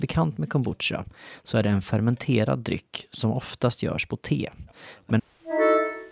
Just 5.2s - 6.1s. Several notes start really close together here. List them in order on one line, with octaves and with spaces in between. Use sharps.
E4 E5 D#4 F#4 A4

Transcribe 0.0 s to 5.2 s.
bekant med kombucha så är det en fermenterad dryck som oftast görs på te. Men